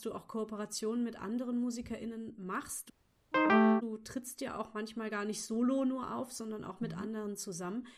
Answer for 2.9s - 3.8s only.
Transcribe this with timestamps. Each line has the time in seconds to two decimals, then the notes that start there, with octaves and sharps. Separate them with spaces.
3.34 D#4 C5
3.50 A3 G4